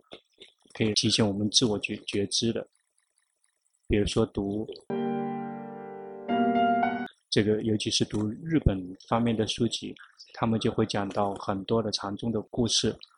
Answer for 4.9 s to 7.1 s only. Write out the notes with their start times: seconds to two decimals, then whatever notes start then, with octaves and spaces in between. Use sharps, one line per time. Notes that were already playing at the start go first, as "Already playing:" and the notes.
Already playing: D3 G3 A#3 G5
6.28 B2 G3 A#3 F5
6.55 F5
6.83 F#5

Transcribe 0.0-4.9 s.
可以提醒我们自我觉觉知的。比如说读